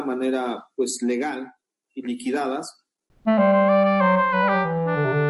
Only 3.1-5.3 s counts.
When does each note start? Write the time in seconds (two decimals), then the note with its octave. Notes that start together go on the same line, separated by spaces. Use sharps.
3.27 A3
3.38 G3 C5
3.53 C5
3.69 D5
3.85 D5
4.01 F#3 C5
4.17 C5
4.33 F#3 B4
4.43 G3
4.49 G4
4.54 F#3
4.64 E3
4.86 D4
4.96 D3
5.04 C3
5.12 D3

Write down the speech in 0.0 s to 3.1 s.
manera pues legal y liquidadas,